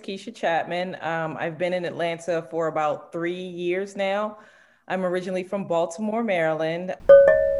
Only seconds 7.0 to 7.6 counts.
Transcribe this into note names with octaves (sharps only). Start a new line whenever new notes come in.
C#5
D#5